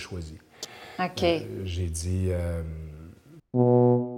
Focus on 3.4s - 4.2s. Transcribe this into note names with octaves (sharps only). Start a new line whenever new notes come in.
B2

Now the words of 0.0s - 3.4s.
choisis. OK. Euh, j'ai dit. Euh,